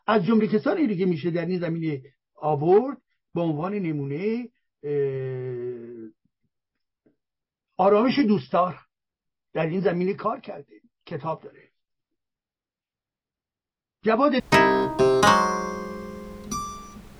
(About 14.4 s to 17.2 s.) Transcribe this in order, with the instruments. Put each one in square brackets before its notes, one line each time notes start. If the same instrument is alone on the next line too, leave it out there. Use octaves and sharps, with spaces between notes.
[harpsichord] C2 [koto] D#4 E4
[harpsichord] C3
[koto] F#3 G#3 [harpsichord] C5 D6
[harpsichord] D6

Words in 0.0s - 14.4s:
از جمله کسانی که میشه در این زمینه آورد به عنوان نمونه آرامش دوستار در این زمینه کار کرده کتاب داره. جواد